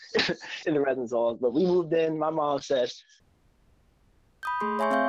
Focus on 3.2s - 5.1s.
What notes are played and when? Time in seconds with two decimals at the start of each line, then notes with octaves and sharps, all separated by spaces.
4.43 B5 D#6 G6
4.61 A3 G#4 C6
4.79 C#5 E5 G#5 C6 C#6 G6
4.91 C4 E5 F5 C#6 G6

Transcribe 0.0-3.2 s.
in the residence hall. But we moved in. My mom said,